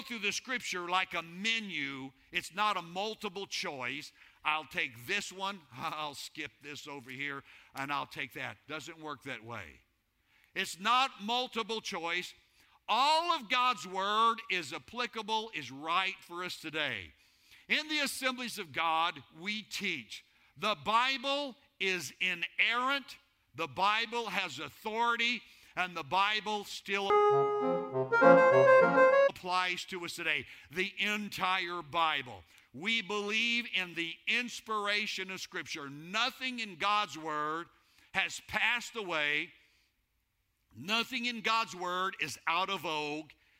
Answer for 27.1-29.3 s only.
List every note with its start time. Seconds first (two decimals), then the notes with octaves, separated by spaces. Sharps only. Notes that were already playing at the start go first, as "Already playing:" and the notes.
Already playing: G#4
27.31 C#3
27.61 F3 C4
27.92 C3
28.12 A#4
28.21 F3 A#3 C#4 C5
28.36 C5
28.51 C3 C#5
28.66 C5
28.81 F3 A#3 C#4 A#4
28.96 C5
29.12 C#5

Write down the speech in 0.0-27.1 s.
through the scripture like a menu. It's not a multiple choice. I'll take this one, I'll skip this over here, and I'll take that. Doesn't work that way. It's not multiple choice. All of God's word is applicable, is right for us today. In the assemblies of God, we teach. The Bible is inerrant, the Bible has authority, and the Bible still